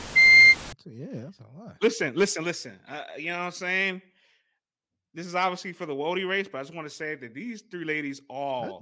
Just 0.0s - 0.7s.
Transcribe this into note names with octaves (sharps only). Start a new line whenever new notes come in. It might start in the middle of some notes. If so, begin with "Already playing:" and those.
C7